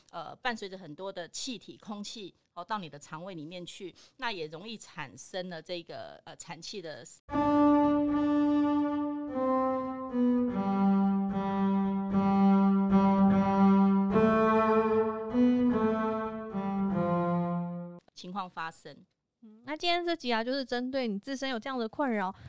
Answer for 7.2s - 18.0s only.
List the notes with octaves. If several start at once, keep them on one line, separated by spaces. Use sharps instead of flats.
D4
D4
C4
B3
G3
G3
G3
G3
G3
A3
B3
A3
G3
F3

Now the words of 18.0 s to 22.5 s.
情况发生。那今天这集啊，就是针对你自身有这样的困扰，